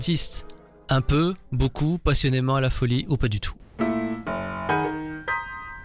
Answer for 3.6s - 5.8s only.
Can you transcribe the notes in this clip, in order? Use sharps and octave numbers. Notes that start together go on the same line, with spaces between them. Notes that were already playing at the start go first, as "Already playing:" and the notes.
A#2 A3 E4
F#1
D#3 G#4 F#5 G#5 B5 G6
D#3
A#5 C6 D#6 G6 B6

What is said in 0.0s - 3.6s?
Artist un peu, beaucoup, passionnément à la folie ou pas du tout?